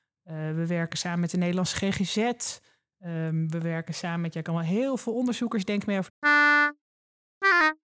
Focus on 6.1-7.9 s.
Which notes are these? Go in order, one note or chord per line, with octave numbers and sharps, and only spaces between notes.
D4
G4
F4
D#4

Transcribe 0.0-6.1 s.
Eh, we werken samen met de Nederlandse GGZ. Ehm, we werken samen met, ja, ik kan wel heel veel onderzoekers, denk mee over